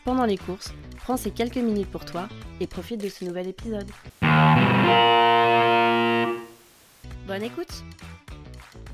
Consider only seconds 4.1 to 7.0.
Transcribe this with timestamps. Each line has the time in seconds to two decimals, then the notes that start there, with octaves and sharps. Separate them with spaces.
4.23 D#2
4.55 B2 G3
4.84 F4 A#4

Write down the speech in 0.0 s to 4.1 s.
pendant les courses, prends ces quelques minutes pour toi et profite de ce nouvel épisode.